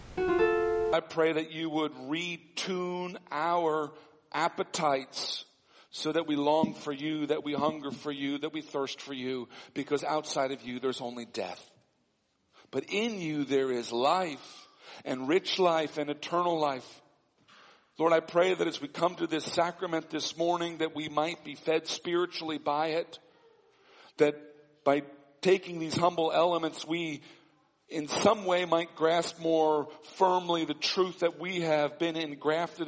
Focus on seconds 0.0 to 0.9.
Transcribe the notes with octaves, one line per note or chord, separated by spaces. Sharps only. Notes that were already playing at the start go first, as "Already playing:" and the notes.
F#4
F4
A4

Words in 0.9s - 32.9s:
I pray that you would retune our appetites so that we long for you, that we hunger for you, that we thirst for you, because outside of you there's only death. But in you there is life and rich life and eternal life. Lord, I pray that as we come to this sacrament this morning that we might be fed spiritually by it, that by taking these humble elements we in some way might grasp more firmly the truth that we have been engrafted